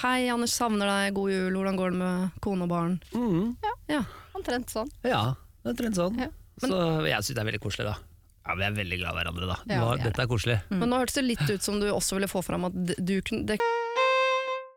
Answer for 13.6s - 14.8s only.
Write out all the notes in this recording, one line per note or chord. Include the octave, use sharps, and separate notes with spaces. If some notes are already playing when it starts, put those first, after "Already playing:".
Already playing: A#4
C5